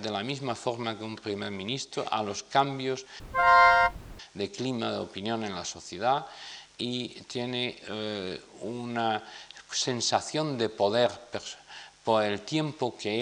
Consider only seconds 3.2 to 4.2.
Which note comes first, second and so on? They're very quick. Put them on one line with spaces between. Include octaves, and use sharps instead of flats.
C5 F5 A#5 C6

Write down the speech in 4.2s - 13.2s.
de clima de opinión en la sociedad y tiene eh, una sensación de poder por el tiempo que